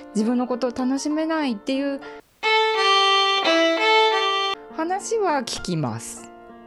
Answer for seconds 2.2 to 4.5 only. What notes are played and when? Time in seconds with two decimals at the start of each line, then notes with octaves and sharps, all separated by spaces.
2.42 A4
2.76 G4
3.45 E4
3.79 A4
4.13 G4